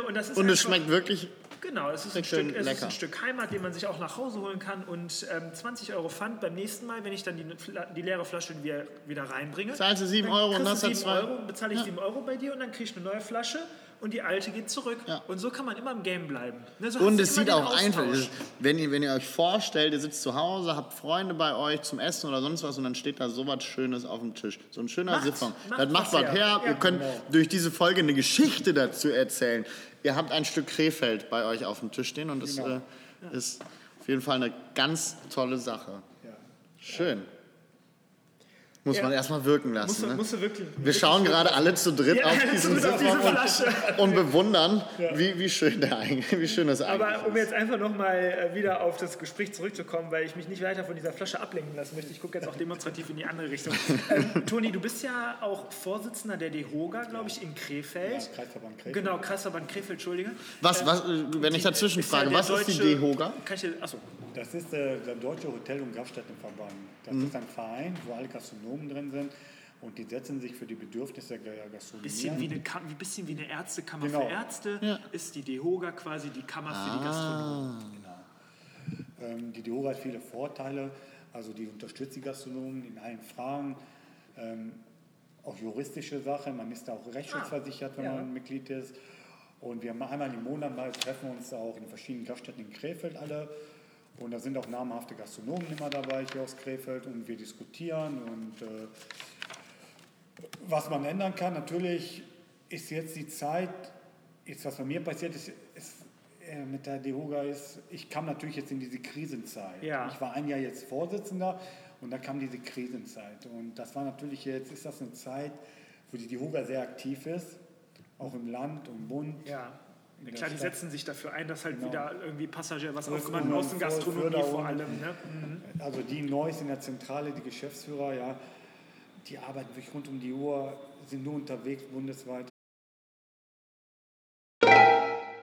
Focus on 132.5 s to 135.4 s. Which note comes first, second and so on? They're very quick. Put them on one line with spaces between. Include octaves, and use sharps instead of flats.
A#4 G5 E5 G#5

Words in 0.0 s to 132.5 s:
Und, das ist Und es schmeckt wirklich Genau, es ist, ein Stück, es ist ein Stück Heimat, den man sich auch nach Hause holen kann. Und ähm, 20 Euro Pfand beim nächsten Mal, wenn ich dann die, die leere Flasche wieder, wieder reinbringe. Zahlst du sieben dann Euro und hast du dann 7 zwei- Euro, bezahle ich 7 Euro bei dir und dann kriegst du eine neue Flasche und die alte geht zurück. Ja. Und so kann man immer im Game bleiben. Ne, so Und es sieht auch einfach, wenn ihr, wenn ihr euch vorstellt, ihr sitzt zu Hause, habt Freunde bei euch zum Essen oder sonst was und dann steht da so was Schönes auf dem Tisch. So ein schöner Macht- Siphon. macht Das macht was her. her. Ihr könnt durch diese Folge eine Geschichte dazu erzählen. Ihr habt ein Stück Krefeld bei euch auf dem Tisch stehen und das Genau. äh, ist auf jeden Fall eine ganz tolle Sache. Schön. Muss Ja. man erstmal wirken lassen. Musst du, ne? musst du wirklich. Wir schauen gerade alle zu dritt Ja, auf diesen auf diese Flasche. und, und bewundern, wie, wie, schön der eigentlich, wie schön das eigentlich Aber um ist. jetzt einfach nochmal wieder auf das Gespräch zurückzukommen, weil ich mich nicht weiter von dieser Flasche ablenken lassen möchte. Ich gucke jetzt auch demonstrativ in die andere Richtung. Ähm, Toni, du bist ja auch Vorsitzender der DEHOGA, glaube ich, in Krefeld. Ja, Kreisverband Krefeld. Genau, Kreisverband Krefeld, Entschuldige. Was, was, äh, wenn ich dazwischen Ist ja frage, was ist die deutsche- DEHOGA? Kann ich dir, achso, Das ist äh, der Deutsche Hotel- und Gaststättenverband. Das Mhm. ist ein Verein, wo alle Gastronomen drin sind und die setzen sich für die Bedürfnisse der Gastronomie bisschen ein. wie eine, wie bisschen wie eine Ärztekammer Genau. für Ärzte ist die DEHOGA quasi die Kammer für Ah. die Gastronomen. Ähm, die DEHOGA hat viele Vorteile, also die unterstützt die Gastronomen in allen Fragen. Ähm, auch juristische Sachen, man ist da auch rechtsschutzversichert, wenn ja. man Mitglied ist. Und wir haben einmal im Monat mal treffen uns auch in verschiedenen Gaststätten in Krefeld alle. Und da sind auch namhafte Gastronomen immer dabei hier aus Krefeld und wir diskutieren und äh, was man ändern kann. Natürlich ist jetzt die Zeit, jetzt was bei mir passiert ist, ist äh, mit der DEHOGA ist, ich kam natürlich jetzt in diese Krisenzeit. Ja. Ich war ein Jahr jetzt Vorsitzender und dann kam diese Krisenzeit. Und das war natürlich jetzt, ist das eine Zeit, wo die DEHOGA sehr aktiv ist, auch im Land und Bund. Ja. In der Klar, die Stadt. setzen sich dafür ein, dass halt Genau. wieder irgendwie Passagier, was immer, Außengastronomie vor allem. Ne? Also die Neues in der Zentrale, die Geschäftsführer, ja, die arbeiten wirklich rund um die Uhr, sind nur unterwegs bundesweit.